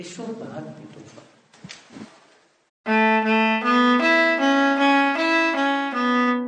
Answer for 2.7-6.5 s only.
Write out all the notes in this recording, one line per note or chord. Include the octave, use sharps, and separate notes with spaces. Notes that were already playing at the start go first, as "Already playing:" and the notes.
A3
A3
B3
E4
C#4
C#4
E4
C#4
B3